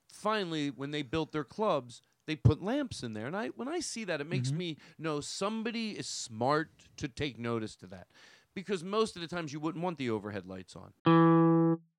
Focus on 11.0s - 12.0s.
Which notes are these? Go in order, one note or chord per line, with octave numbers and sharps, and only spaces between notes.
E3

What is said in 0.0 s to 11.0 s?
finally when they built their clubs, they put lamps in there. And I when I see that, it makes Mm-hmm. me know somebody is smart to take notice to that. Because most of the times you wouldn't want the overhead lights on.